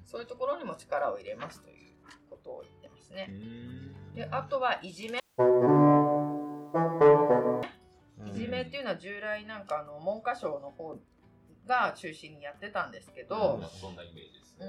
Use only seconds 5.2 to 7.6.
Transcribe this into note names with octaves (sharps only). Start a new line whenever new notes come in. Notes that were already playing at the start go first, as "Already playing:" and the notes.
B2
B2
D3
E3
D3
B2